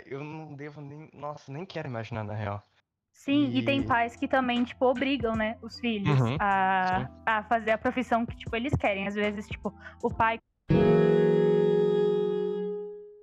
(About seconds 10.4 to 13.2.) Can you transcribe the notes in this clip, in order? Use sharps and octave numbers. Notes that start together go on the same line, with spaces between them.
E3 F#3 A#3 G#4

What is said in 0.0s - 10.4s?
Eu não devo nem. Nossa, nem quero imaginar na real. Sim, e... e... tem pais que também, tipo, obrigam, né, os filhos uhum, a, a fazer a profissão que, tipo, eles querem. Às vezes, tipo, o pai,